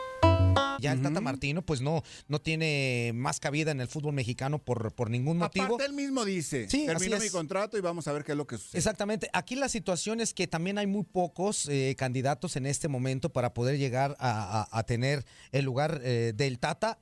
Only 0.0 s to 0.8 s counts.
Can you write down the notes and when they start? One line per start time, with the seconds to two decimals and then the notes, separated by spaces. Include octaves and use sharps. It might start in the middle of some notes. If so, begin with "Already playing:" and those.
Already playing: C5
0.22 F#2 E4
0.39 F#2
0.56 C#4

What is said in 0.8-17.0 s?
Ya el Tata Martino, pues no, no tiene más cabida en el fútbol mexicano por, por ningún motivo. Aparte él mismo dice, Sí, termino mi contrato y vamos a ver qué es lo que sucede. Exactamente. Aquí la situación es que también hay muy pocos eh, candidatos en este momento para poder llegar a, a- a tener el lugar eh, del Tata.